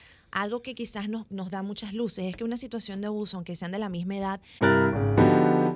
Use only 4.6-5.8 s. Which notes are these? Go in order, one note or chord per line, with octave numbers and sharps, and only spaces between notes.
G2 C3 E4 A#4 F#6 A6
G#1 C#3
D3 F3 B3 D#4 F#4 G4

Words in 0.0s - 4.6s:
algo que quizás nos, nos da muchas luces es que una situación de abuso, aunque sean de la misma edad,